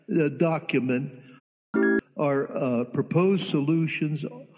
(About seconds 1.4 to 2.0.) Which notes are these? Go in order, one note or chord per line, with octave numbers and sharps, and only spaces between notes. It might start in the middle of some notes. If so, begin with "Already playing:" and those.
A3 C#4 E4 G4 F6
G#6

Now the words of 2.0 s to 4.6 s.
are uh, proposed solutions